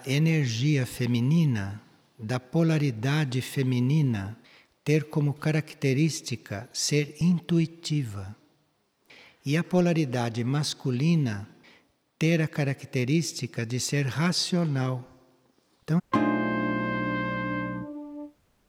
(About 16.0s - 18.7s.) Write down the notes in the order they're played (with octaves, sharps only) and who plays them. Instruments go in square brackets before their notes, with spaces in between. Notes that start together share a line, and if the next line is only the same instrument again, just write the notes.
[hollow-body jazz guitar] B1 A3 C6 [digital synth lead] D4 [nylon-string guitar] D#4 F4 G#4 [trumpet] C5